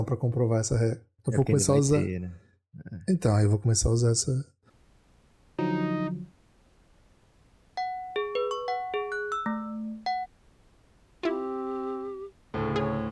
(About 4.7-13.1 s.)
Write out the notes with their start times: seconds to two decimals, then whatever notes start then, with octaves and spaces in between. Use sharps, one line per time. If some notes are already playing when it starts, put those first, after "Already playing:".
5.58 D3 F3 F#3 D#4
7.77 F#5
8.16 G#4
8.35 B4
8.51 C#6
8.68 F#5
8.94 G#4
9.12 F#6
9.32 E6
9.46 A3
10.06 F#5
11.23 C4 E4 F4 G4
12.54 D2 A2 C#3 A4
12.76 G#4 C#5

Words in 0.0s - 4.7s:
para comprovar essa regra. Eu é vou começar a usar. Ter, né? é. Então, aí eu vou começar a usar essa,